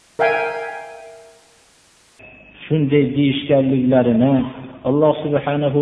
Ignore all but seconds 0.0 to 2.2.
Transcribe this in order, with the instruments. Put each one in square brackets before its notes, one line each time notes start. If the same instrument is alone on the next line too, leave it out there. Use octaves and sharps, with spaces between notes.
[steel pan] A#4 E5 F5 G5 G#5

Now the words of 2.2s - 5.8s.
shunday deyishganliklarini alloh subhanahu